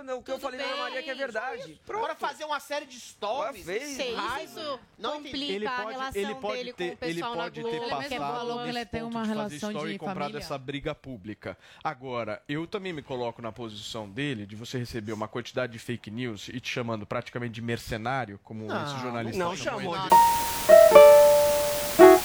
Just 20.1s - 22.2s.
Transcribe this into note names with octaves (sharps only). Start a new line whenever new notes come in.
A#5
D#5 E5
A4 D5
E4 F#4 G#4